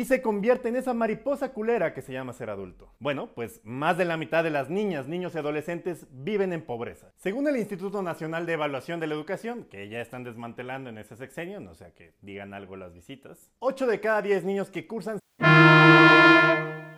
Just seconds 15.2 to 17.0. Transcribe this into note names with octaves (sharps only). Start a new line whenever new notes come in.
D#3 E4 F4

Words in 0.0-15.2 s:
se convierte en esa mariposa culera que se llama ser adulto. Bueno, pues más de la mitad de las niñas, niños y adolescentes viven en pobreza. Según el Instituto Nacional de Evaluación de la Educación, que ya están desmantelando en ese sexenio, no sea que digan algo las visitas, 8 de cada 10 niños que cursan